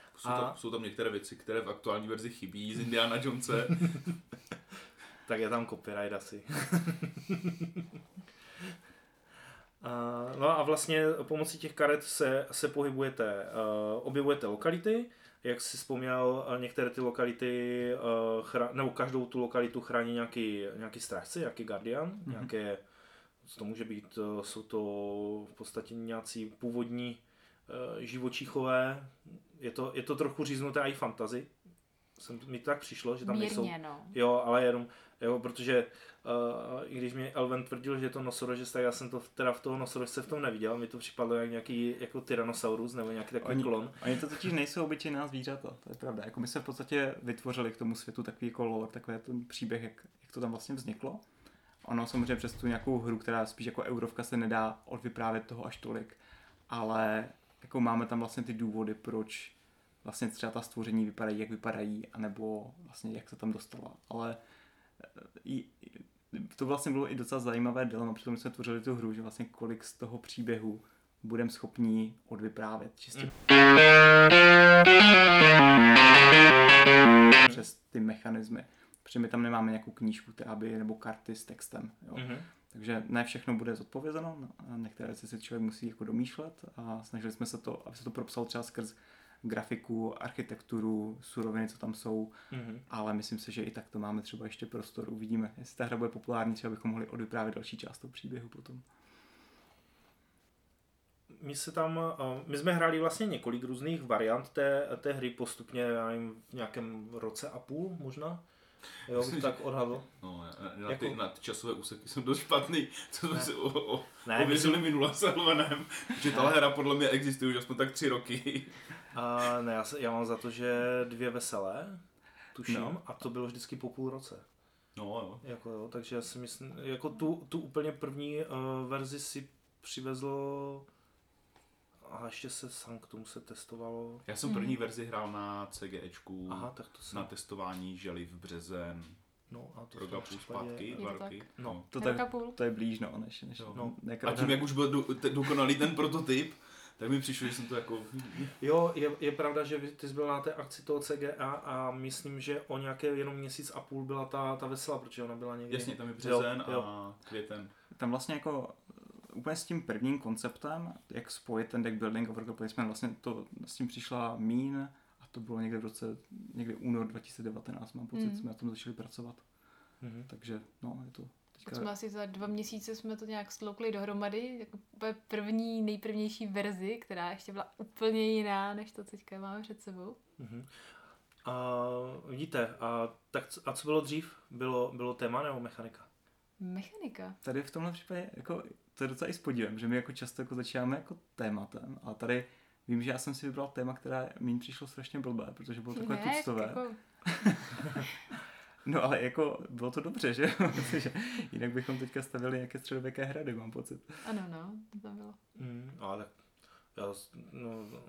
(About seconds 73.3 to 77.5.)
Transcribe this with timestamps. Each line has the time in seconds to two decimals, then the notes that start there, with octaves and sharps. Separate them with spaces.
73.51 C#3
73.77 D#3
74.32 F3
74.87 F#3
75.00 G#3
75.14 F#3
75.28 F3
75.41 D#3
75.59 C#3
75.77 A#2
75.96 C3
76.14 C#3
76.32 D#3
76.50 C3
76.68 C#3
76.86 C#3
77.05 A#2
77.31 C3